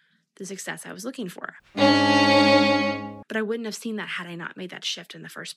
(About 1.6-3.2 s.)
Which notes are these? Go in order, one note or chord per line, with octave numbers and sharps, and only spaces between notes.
G#2 C#4 D4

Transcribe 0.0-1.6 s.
the success I was looking for.